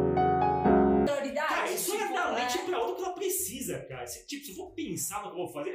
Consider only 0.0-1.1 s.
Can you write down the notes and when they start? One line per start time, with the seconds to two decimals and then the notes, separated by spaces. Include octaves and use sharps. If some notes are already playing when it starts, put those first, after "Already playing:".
Already playing: E2 C#3 F#3
0.17 F#5
0.41 G#5
0.64 C#2 C#3 F#3 F#5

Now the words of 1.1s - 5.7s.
sororidade? Cara, isso Tipo, é dar né? leite pra outra que ela precisa, cara. Se, tipo, se eu for pensar no que eu vou fazer.